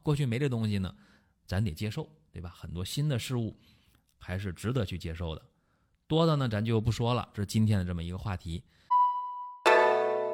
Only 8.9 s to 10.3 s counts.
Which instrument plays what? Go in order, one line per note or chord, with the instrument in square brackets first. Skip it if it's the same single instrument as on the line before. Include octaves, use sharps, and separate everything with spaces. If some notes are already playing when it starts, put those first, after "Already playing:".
Already playing: [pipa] B5
B2 A3